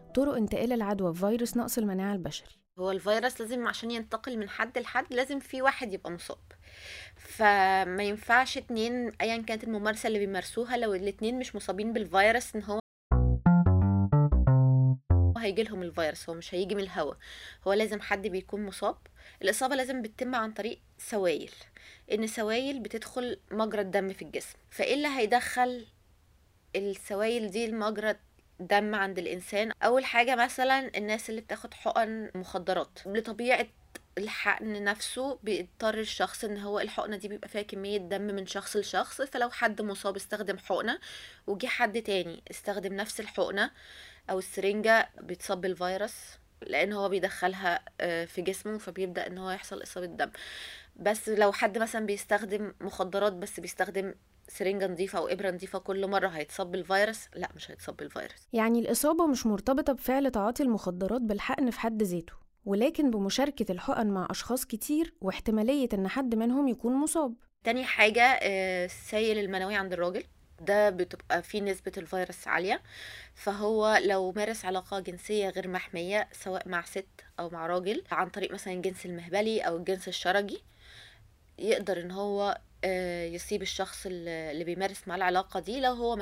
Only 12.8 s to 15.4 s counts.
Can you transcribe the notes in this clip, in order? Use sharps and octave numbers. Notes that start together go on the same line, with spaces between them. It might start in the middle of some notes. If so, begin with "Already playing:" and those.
B1
F3
F#2
G2
D3
B1
C3
F2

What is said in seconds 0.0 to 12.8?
طرق انتقال العدوى بفيروس نقص المناعة البشري. هو الفيروس لازم عشان ينتقل من حد لحد لازم في واحد يبقى مصاب. فما ينفعش اتنين ايا كانت الممارسة اللي بيمارسوها لو الاتنين مش مصابين بالفيروس إن هو